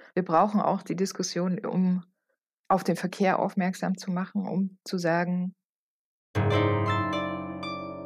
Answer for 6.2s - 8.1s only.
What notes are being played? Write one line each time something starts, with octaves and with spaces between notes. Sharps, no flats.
F#1 G#2
D#4 E4 C5 D5
C6 E6 A6
D5
D6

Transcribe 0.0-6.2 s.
Wir brauchen auch die Diskussion, um auf den Verkehr aufmerksam zu machen, um zu sagen,